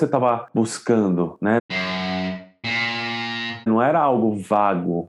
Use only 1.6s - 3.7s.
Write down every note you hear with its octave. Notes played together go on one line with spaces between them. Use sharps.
F#2
A#2